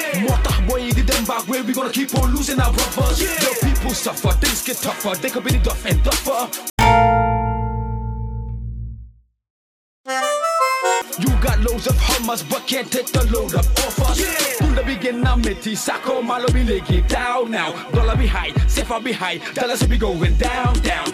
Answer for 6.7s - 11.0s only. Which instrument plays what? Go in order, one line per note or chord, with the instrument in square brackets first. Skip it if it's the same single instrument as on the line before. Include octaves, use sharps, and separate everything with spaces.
[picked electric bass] A#1 A2 [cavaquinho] A4 A#4 F5
[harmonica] C4
D5
E5
C5 C6
F#4 A#4 C5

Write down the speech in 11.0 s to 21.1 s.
you got loads of hummus but can't take the load up off us. Tunda begin na meti sako malo be legi down now. Dollar be high sefa be high dollars be going down down.